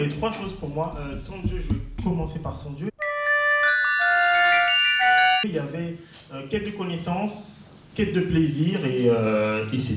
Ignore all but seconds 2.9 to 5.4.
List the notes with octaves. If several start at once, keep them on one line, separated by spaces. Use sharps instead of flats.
D5 B6
A6
A6
F#6
G#6
D6
F5 F#6
A6 C#7
B6 D7
C#7 F7
B6 D7
F#5 B6
G#6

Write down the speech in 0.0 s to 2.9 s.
avait trois choses pour moi. Euh, sans Dieu, je vais commencer par sans Dieu.